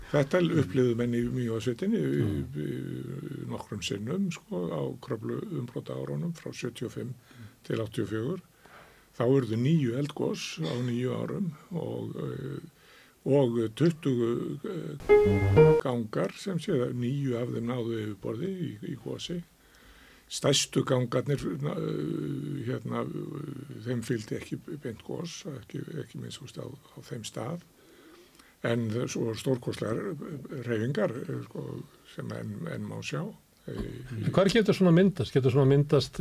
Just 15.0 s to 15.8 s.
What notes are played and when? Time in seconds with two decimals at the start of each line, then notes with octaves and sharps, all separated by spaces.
15.09 G#4
15.25 G2
15.41 G2
15.57 D#3 A#4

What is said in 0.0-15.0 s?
Þetta upplifðu menni mjög á setjunni nokkrum sinnum sko á kröflu umbróta árunum frá 75 til 84 þá eruðu nýju eldgós á nýju árum og, eh, og 20